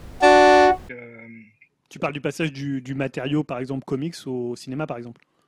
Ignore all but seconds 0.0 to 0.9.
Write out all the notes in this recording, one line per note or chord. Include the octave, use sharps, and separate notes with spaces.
D4 F#4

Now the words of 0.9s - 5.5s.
Euh, tu parles du passage du, du, matériau par exemple comics au cinéma par exemple.